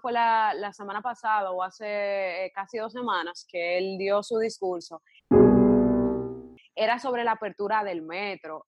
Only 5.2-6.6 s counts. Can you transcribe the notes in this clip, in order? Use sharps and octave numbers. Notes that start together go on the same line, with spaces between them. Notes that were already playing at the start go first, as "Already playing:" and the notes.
C2 B2 G#4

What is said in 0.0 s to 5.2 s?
fue la, la, semana pasada o hace casi dos semanas que él dio su discurso,